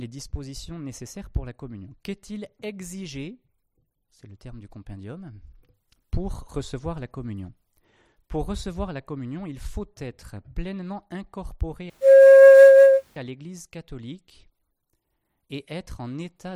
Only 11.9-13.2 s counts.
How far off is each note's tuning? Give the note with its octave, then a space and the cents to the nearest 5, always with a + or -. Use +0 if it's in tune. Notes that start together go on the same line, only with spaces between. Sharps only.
C#5 -40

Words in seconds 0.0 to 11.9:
les dispositions nécessaires pour la communion. Qu'est-il exigé, c'est le terme du compendium, pour recevoir la communion? Pour recevoir la communion, il faut être pleinement incorporé